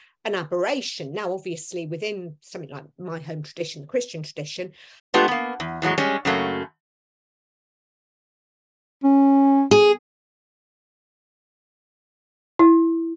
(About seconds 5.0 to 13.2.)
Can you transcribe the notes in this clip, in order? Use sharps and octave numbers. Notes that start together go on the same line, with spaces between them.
G#3 A3 B3 D4 F4 G4
A#3 B3
E2
E2 A2 F#3 G#3
G3 G#3 C#4
F#2 C#3 F#3 A3 A#3
C#4
G#4
E4